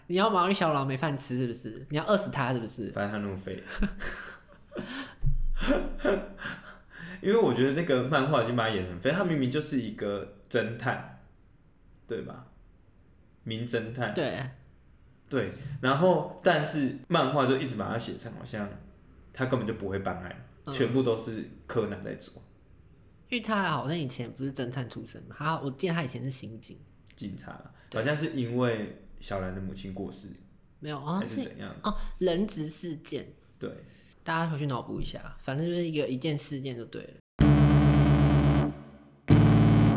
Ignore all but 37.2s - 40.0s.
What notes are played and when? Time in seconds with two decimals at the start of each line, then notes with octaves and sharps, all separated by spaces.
37.40 C#2 D3
39.30 A1 A2 D3